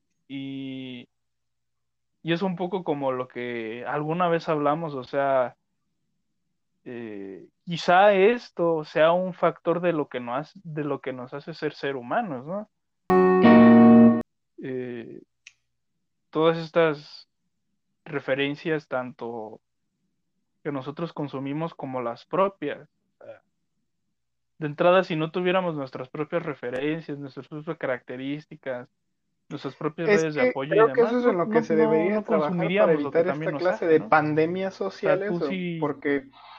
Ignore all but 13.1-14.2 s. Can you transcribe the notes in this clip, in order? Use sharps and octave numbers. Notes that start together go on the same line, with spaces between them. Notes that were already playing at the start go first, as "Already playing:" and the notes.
Already playing: F#3 C#4 F#4
A#2 A#3 D#4 F#4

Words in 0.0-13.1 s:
y, y es un poco como lo que alguna vez hablamos, o sea, eh, quizá esto sea un factor de lo que nos, de lo que nos hace ser ser humanos, ¿no?